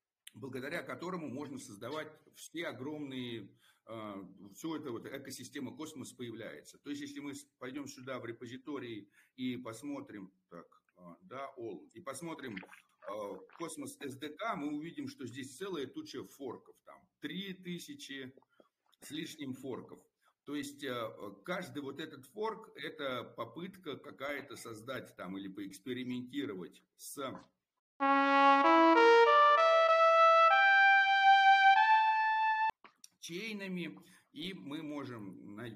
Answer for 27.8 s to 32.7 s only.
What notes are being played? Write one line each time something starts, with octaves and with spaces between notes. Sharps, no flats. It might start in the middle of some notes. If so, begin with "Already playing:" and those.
C#4
E4
A#4
D5
E5
E5
G5
A5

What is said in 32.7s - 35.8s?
чейнами. И мы можем